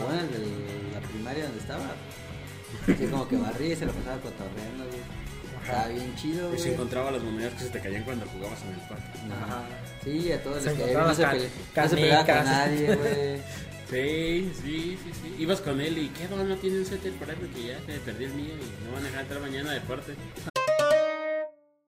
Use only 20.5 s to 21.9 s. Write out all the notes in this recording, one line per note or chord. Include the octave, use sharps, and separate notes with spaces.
C5
D#4
D4
D#4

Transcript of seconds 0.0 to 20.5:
Bueno, en el- la primaria donde estaba, sí, como que barría y se lo pasaba cotorreando, güey. Estaba bien chido, Y güey. se encontraba las monedas que se te caían cuando jugabas en el parque. Ajá. Sí, a todos Se les caía bien, encontraban no se, pele- no se peleaba con nadie, güey. Sí, sí, sí, sí. Ibas con él y ¿qué don no tiene un suéter por ahí porque ya se perdí el mío y no van a dejar entrar mañana de parte?